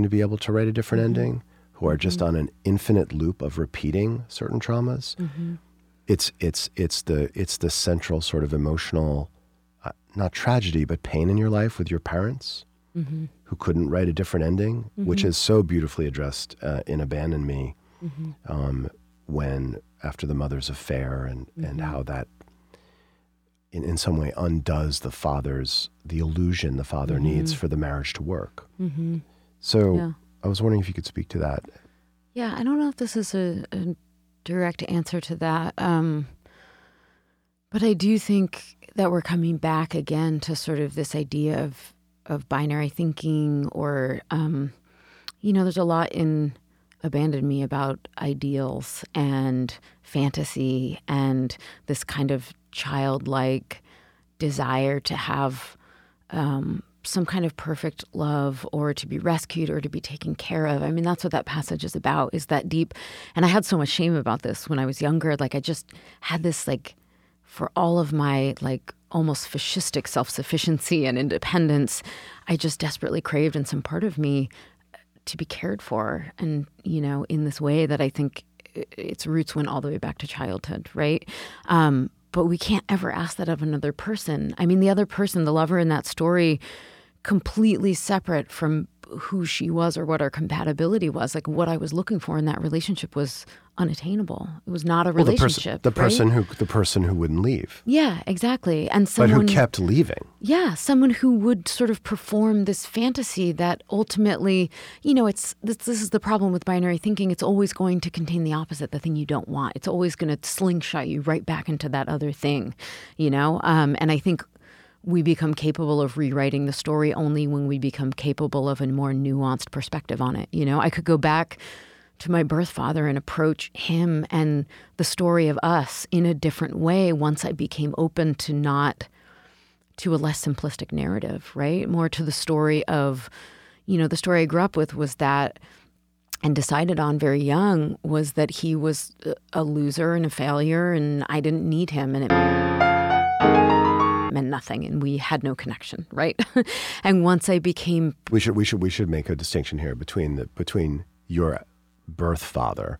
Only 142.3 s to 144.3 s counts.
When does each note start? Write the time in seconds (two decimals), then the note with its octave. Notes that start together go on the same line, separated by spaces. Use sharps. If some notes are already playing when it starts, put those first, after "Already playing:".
Already playing: F2 C#3 F3 F5
142.80 F5
143.10 F#5
143.40 F2 D#3 G#3 F#5
143.55 G#5
143.70 A#5
143.85 B5
144.00 C#6